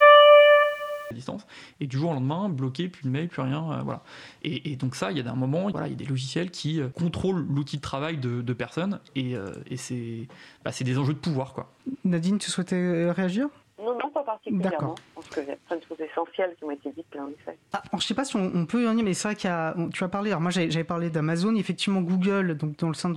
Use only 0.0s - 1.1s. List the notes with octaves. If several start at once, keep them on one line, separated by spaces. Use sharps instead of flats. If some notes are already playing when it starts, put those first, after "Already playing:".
Already playing: D5